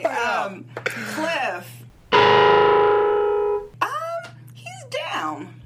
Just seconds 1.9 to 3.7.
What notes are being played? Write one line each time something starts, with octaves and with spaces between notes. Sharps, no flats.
G#4 A#4 B4